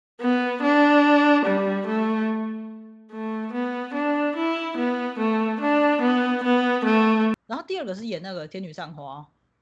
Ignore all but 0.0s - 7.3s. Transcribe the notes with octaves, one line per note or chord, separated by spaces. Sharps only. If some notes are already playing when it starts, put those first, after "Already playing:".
B3
D4
G3
A3
A3
B3
D4
E4
B3
A3
D4
B3
B3
A3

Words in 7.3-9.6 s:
然后第二个是演那个《天女散花》，